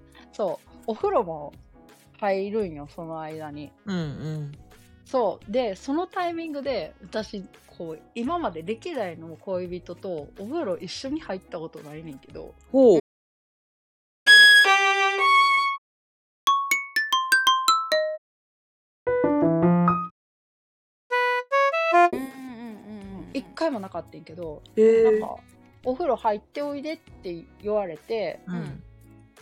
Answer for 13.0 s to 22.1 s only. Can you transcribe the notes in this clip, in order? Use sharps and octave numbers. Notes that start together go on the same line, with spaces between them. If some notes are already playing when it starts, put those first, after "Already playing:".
G#6
G4
C#6
C#6
C#7
A6
C6
G6
C6
E6
D#5
B4
D4
E3
F3
D#6
B4
C#5
E5
F4